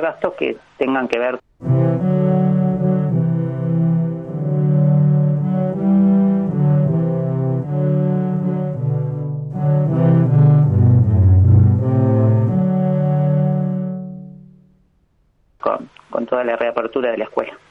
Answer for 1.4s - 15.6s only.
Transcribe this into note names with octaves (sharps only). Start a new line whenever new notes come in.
C3 E3
D3 F#3
D3 F#3
C3 E3
D3 F#3
D3 F#3
E3 G3
D3 F#3
C3 E3
D3 F#3
D3 F#3
B2 D3
D3 F#3
C3 E3
B2 D3
G2 B2
F#2 A2
G2 B2
A2 C3
D3 F#3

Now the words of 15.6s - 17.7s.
con, con toda la reapertura de la escuela.